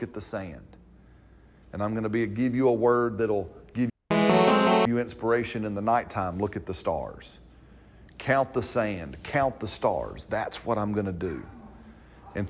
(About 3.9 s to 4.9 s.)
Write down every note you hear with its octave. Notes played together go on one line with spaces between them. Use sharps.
E3 G#3
F#3 A3
G#3 C4
F#3 A3